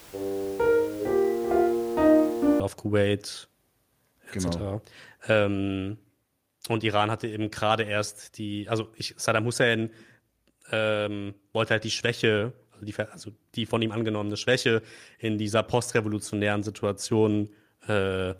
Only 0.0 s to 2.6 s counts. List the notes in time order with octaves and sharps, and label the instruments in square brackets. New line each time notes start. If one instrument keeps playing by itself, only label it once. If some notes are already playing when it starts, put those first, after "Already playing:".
[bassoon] G2
[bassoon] G#2 [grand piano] A#4
[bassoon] G#2
[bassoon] A#2 [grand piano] G4
[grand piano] G4
F4
D#4
D4